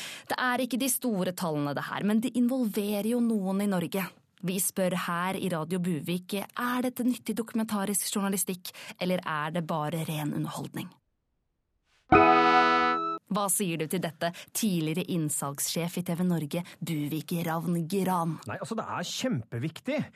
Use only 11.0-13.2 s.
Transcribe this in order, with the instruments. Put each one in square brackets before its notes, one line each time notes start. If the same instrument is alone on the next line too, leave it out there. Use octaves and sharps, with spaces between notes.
[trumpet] B3 [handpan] E4 G#4 [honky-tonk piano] F#5 D#6 D#7 [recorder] E6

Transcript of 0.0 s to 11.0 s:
Det er ikke de store tallene det her, men det involverer jo noen i Norge. Vi spør her i Radio Buvik er dette nyttig dokumentarisk journalistikk, eller er det bare ren underholdning?